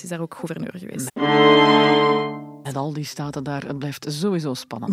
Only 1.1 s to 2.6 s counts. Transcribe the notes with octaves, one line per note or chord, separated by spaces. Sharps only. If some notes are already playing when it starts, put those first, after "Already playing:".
D3 A3 D#4 C6